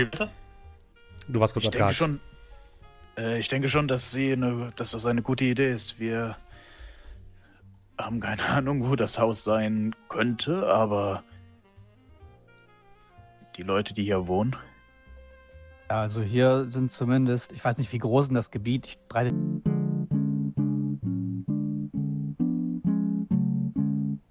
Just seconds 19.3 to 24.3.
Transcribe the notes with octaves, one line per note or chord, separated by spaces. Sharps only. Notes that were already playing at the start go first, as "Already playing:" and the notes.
Already playing: D3 F3 A3 D4
D3 F3 G#3
D3 G#3 C#4
C#3 G#3 D4
A2 F#3 C#4
D3 G#3 D4
D3 G#3 C#4
F3 B3 D4
F3 G#3 C#4
C#3 F#3 A3
D3 G#3 C#4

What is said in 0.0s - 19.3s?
Wie bitte? Du warst kurz ich denke schon, äh, Ich denke schon, dass, sie eine, dass das eine gute Idee ist. Wir haben keine Ahnung, wo das Haus sein könnte, aber die Leute, die hier wohnen. Ja, also hier sind zumindest, ich weiß nicht, wie groß ist das Gebiet, ich breite